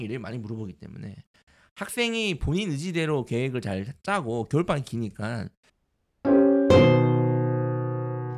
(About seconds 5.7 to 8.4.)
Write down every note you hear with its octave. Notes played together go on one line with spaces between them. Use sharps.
C#4 G4 C5
B2 D#3 C5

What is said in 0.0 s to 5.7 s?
이래요. 많이 물어보기 때문에 학생이 본인 의지대로 계획을 잘 짜고 겨울방학이 기니까